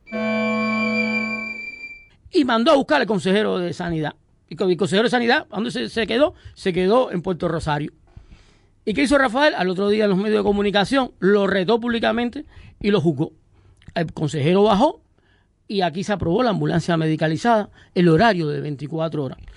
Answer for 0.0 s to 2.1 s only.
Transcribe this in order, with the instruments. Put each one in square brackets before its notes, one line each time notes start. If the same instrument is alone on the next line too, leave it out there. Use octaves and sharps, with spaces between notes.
[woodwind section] B2 A3 [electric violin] D7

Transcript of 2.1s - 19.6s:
y mandó a buscar al consejero de Sanidad. Y el consejero de Sanidad, ¿dónde se quedó? Se quedó en Puerto Rosario. ¿Y qué hizo Rafael? Al otro día en los medios de comunicación lo retó públicamente y lo juzgó. El consejero bajó y aquí se aprobó la ambulancia medicalizada, el horario de 24 horas.